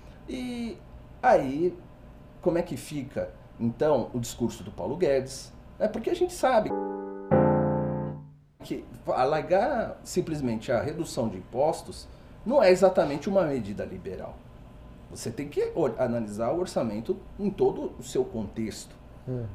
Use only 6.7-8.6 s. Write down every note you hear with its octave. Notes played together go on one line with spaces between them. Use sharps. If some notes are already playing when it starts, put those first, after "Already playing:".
Already playing: G3 D4 G#4 B4
F2 D3 F3 G#3 C4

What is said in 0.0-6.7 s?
e aí como é que fica então o discurso do Paulo Guedes, é porque a gente sabe